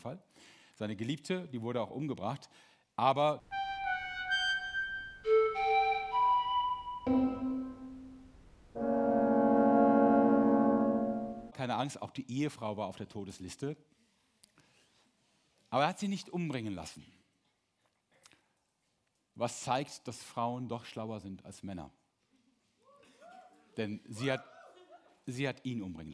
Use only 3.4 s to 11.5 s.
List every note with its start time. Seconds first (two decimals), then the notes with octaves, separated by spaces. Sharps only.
3.52 G5
3.85 F#5
4.30 G6
5.25 A4
5.54 G5
6.12 B5
7.07 C4
8.76 A#2 C#3 A3 A#3 C#4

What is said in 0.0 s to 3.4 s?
Fall. Seine Geliebte, die wurde auch umgebracht, aber